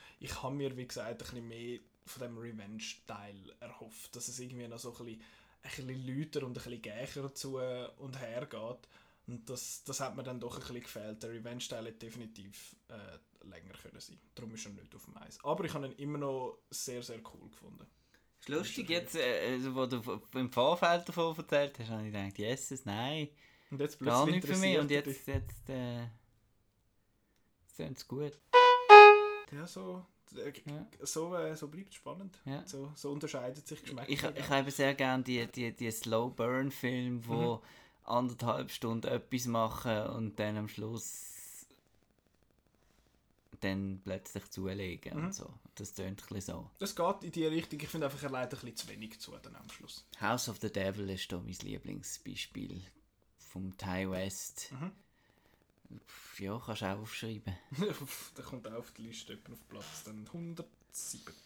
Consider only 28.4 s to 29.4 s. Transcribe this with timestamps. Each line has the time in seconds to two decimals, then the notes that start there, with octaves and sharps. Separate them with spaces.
28.54 B4
28.90 G#4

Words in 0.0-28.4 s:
Ich habe mir wie gesagt ein bisschen mehr von dem Revenge-Teil erhofft, dass es irgendwie noch so ein bisschen, ein bisschen lauter und ein bisschen gächer zu und her geht. Und das, das hat mir dann doch ein bisschen gefehlt. Der Revenge-Teil hätte definitiv äh, länger können sein. Darum ist er nicht auf dem Eis. Aber ich habe ihn immer noch sehr, sehr cool gefunden. Ist lustig, jetzt, äh, also, wo du im Vorfeld davon erzählt hast, habe ich gedacht, yes, nein, Und jetzt gar plötzlich nicht für mich. Und jetzt, jetzt, äh, es gut.